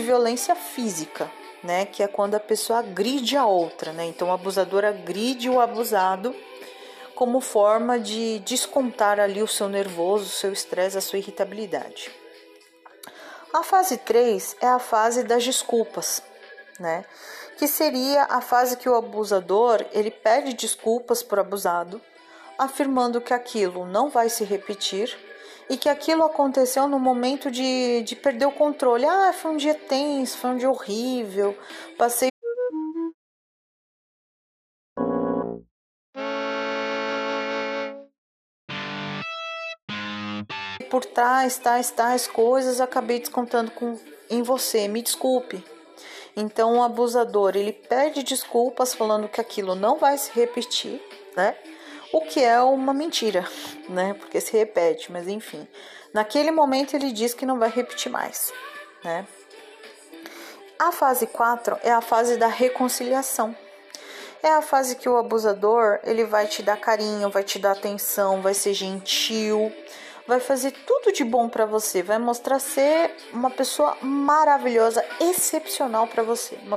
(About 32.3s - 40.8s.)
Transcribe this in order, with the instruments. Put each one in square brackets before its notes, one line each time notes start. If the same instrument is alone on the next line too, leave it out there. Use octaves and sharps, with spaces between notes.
[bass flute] A#4
B4
D#4
E4
[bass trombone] A#1 [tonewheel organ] B3 C#4
[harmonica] A3 C#4
[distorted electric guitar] G2 D3
E5
G#2 G#3
G4 A5